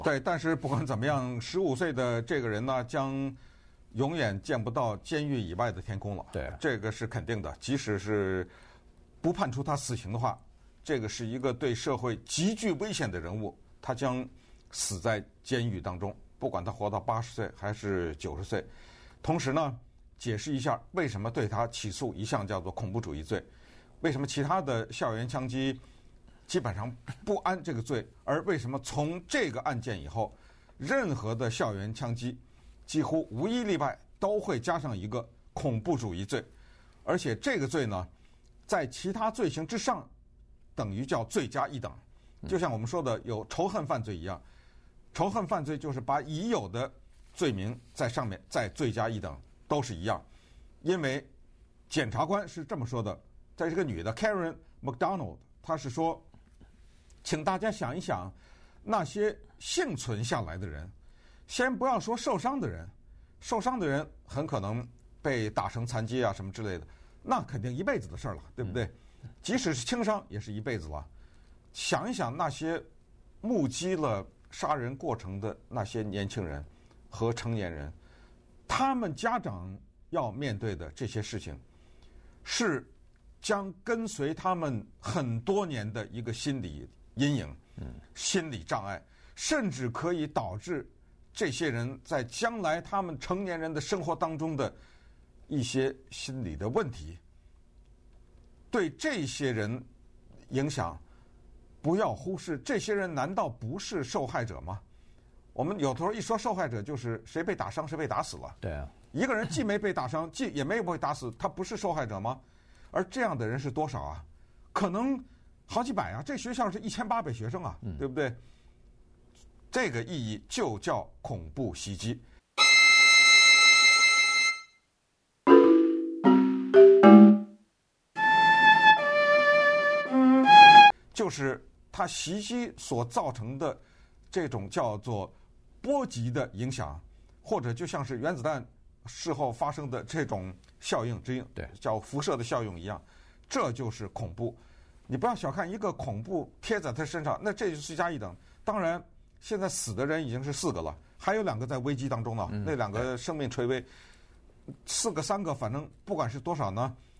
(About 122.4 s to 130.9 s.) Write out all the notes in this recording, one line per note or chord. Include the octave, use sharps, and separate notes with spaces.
E6 C7
C#4 F4 F#4 A4 B4
E4
G3 C4 F#4
G4 E5
G#3 A3 E4 F#4 D5
A5
D5
C4
G#5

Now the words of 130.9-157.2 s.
就是它袭击所造成的这种叫做波及的影响，或者就像是原子弹事后发生的这种效应之应，对，叫辐射的效应一样，这就是恐怖。你不要小看一个恐怖贴在他身上，那这就是罪加一等。当然，现在死的人已经是四个了，还有两个在危机当中呢，那两个生命垂危，四个三个，反正不管是多少呢。